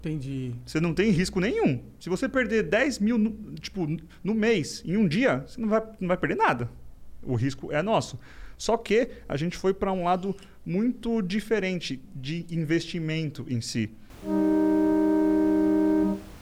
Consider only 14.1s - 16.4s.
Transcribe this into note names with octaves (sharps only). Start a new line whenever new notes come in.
G3 D#4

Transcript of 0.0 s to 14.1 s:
Entendi. Você não tem risco nenhum. Se você perder 10 mil no, tipo, no mês, em um dia, você não vai, não vai perder nada. O risco é nosso. Só que a gente foi para um lado muito diferente de investimento em si.